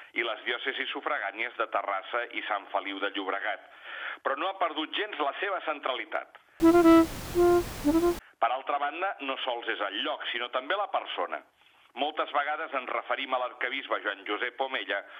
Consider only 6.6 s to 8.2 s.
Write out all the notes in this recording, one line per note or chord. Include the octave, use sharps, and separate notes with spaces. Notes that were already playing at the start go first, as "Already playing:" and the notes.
E4
F4
E4
F4
D4
E4
F4